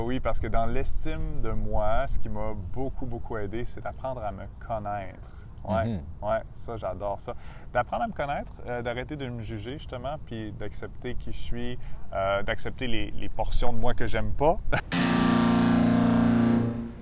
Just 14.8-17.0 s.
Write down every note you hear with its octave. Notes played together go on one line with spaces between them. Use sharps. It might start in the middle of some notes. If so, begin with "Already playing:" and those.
F2 A#2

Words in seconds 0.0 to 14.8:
Oui, parce que dans l'estime de moi, ce qui m'a beaucoup, beaucoup aidé, c'est d'apprendre à me connaître. Ouais, mhm. ouais, ça, j'adore ça. D'apprendre à me connaître, euh, d'arrêter de me juger, justement, puis d'accepter qui je suis, euh, d'accepter les, portions de moi que j'aime pas,